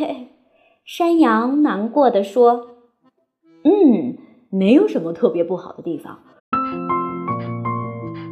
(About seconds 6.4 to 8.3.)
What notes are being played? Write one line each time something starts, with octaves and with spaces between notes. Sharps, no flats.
C4 E6
F3
F3 C6
F3
A#2 C#6
A#2
A#2 C6
A#2
E3